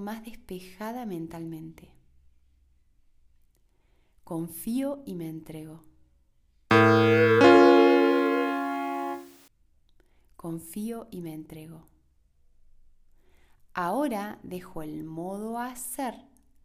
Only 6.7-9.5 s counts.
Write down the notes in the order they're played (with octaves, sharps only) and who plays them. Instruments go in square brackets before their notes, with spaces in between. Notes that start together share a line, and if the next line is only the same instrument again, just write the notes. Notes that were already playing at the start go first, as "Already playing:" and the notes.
[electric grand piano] A2 [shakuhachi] A#4
[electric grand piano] C#4 F4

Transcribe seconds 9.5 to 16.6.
Confío y me entrego. Ahora dejo el modo hacer